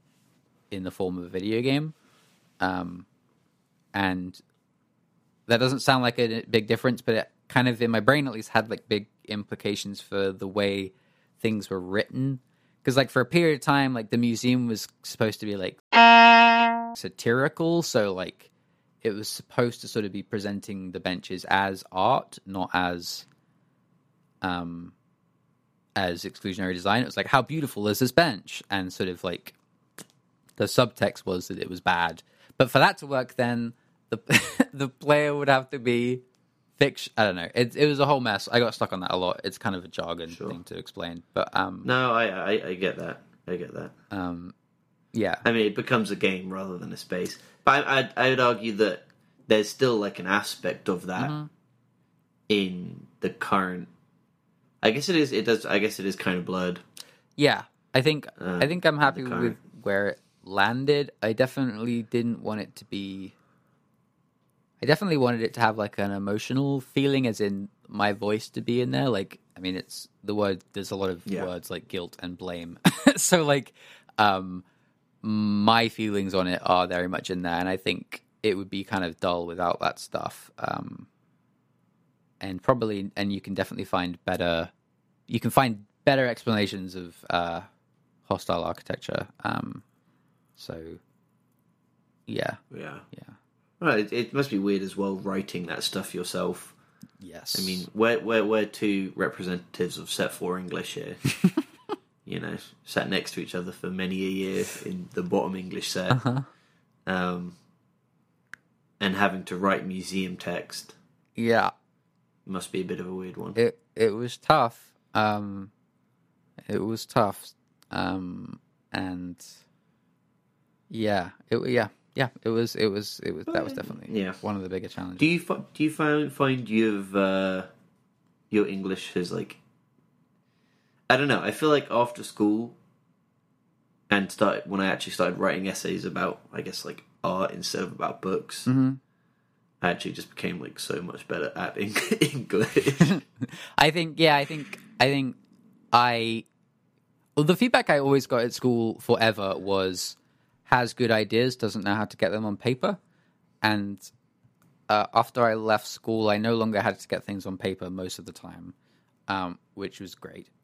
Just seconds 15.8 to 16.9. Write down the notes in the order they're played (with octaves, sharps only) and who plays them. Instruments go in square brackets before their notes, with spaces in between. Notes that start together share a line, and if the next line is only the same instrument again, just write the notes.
[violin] A#3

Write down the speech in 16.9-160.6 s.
satirical. So like it was supposed to sort of be presenting the benches as art not as um as exclusionary design. It was like how beautiful is this bench? And sort of like the subtext was that it was bad. But for that to work then the the player would have to be fiction i don't know. It, it was a whole mess. I got stuck on that a lot. It's kind of a jargon Sure. thing to explain. But um No, I, I I get that. I get that. um yeah I mean, it becomes a game rather than a space. But I, I, I would argue that there's still like an aspect of that Mm-hmm. in the current. I guess it is. It does. I guess it is kind of blurred. Yeah, I think Uh, I think I'm happy with where it landed. I definitely didn't want it to be. I definitely wanted it to have like an emotional feeling, as in my voice to be in there. Like, I mean, it's the word. There's a lot of Yeah. words like guilt and blame. so, like, um, my feelings on it are very much in there, and I think it would be kind of dull without that stuff. Um, and probably, and you can definitely find better. You can find better explanations of uh, hostile architecture. Um, so, yeah, Yeah. yeah, Well, it, it must be weird as well writing that stuff yourself. yes. I mean, we're we're we're two representatives of Set Four English here. you know, sat next to each other for many a year in the bottom English set, Uh-huh. um, and having to write museum text yeah, must be a bit of a weird one. it it was tough. Um, it was tough. Um, and yeah, it yeah yeah it was it was it was that was definitely Yeah. one of the bigger challenges. Do you do you find find you've uh, your English has like I don't know. I feel like after school and start when I actually started writing essays about I guess like art instead of about books. Mhm. I actually just became like so much better at English. I think yeah, I think I think I well the feedback I always got at school forever was has good ideas, doesn't know how to get them on paper. And uh, after I left school, I no longer had to get things on paper most of the time, um, which was great.